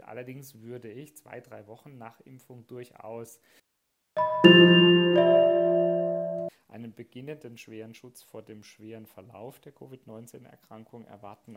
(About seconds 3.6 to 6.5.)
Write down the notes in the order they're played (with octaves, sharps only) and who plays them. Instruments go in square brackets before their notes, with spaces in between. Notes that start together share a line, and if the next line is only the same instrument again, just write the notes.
[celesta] D#5 B5
[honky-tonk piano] F3 [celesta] G4 A6 F7
[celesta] F4 D5 E5